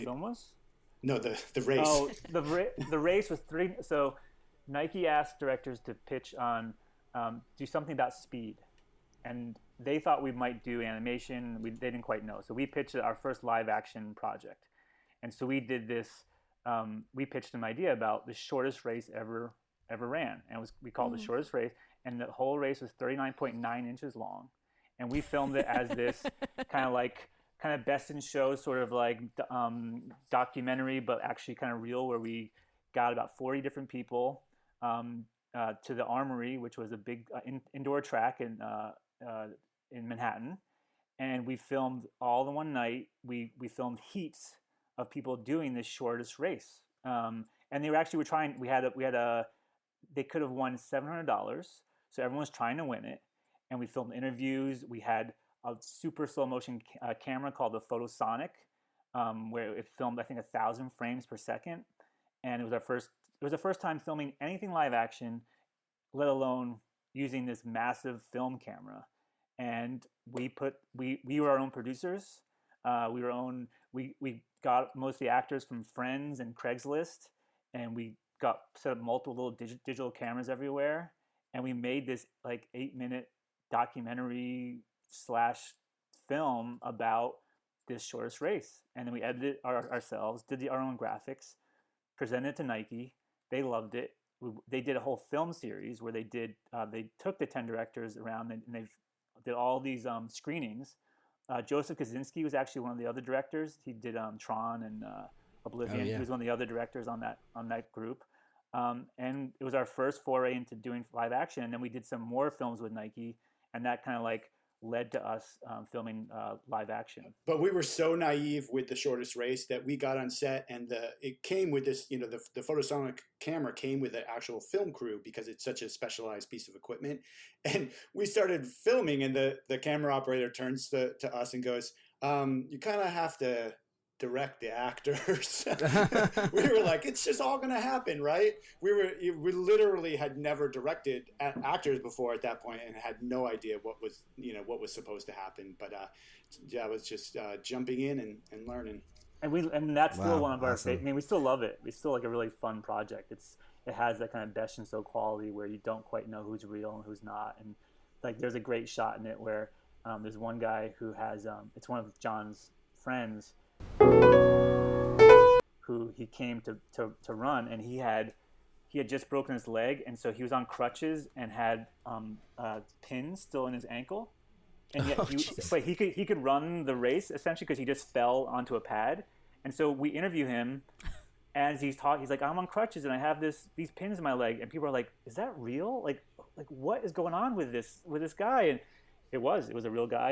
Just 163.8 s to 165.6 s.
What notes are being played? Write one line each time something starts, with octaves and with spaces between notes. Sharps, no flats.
E2 B2 F#3 C#4 G#4
A4
B4
C#5
A4
B4